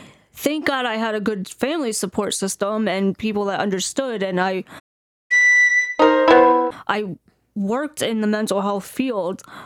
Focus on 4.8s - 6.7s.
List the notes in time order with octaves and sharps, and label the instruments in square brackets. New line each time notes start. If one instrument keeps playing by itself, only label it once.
[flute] B6
[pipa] D#4 A#4 [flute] C5
[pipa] B3 E4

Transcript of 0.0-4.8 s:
Thank God I had a good family support system and people that understood. And I